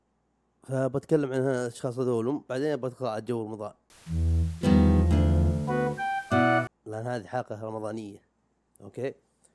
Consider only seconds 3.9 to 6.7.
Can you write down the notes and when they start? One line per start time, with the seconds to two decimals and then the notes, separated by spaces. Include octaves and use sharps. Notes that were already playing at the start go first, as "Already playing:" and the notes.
4.09 E2
4.63 E2 D#3 F3 G3 B3
5.11 D2 D4
5.68 B3 F#4 B4
5.98 G5
6.31 B2 E4 D5 F#5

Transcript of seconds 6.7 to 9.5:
لأن هذه حلقة رمضانية okay؟